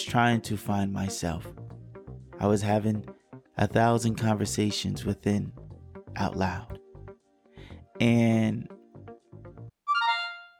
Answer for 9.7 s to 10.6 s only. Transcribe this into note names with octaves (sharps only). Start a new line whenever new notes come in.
D6
F6
A#5
F5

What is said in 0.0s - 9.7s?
trying to find myself. I was having a thousand conversations within out loud. And